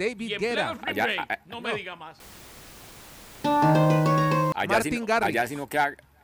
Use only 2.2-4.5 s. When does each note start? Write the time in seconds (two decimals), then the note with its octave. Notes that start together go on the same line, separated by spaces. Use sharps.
3.44 D4
3.62 D#3
3.75 C5
3.90 B4
4.06 C#5
4.18 A#5
4.31 C5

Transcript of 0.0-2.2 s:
David Guerra. no me diga más.